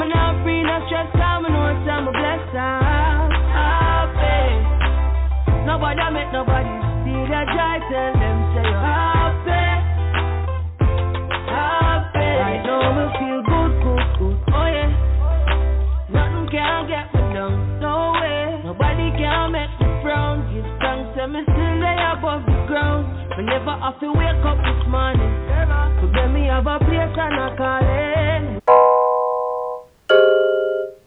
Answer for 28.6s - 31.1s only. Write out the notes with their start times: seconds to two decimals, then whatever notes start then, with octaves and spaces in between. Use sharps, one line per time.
28.67 B4 D#5 F#5 G#5 B5 C6
30.09 G4 G#4 C5 D#5 F6 F#7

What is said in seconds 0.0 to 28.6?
Me not free, no stress, cause me know it's I'm blessed out. Happy. Nobody make nobody see the joy, Nobody can make me frown. Give thanks and me still lay above the ground. Me never have to wake up this morning. So then me have a place and a calling.